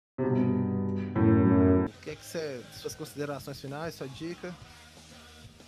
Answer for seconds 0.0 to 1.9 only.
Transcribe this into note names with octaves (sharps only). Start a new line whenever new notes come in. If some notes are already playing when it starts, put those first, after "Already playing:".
C3
G2 B2
F#2 A2
F#2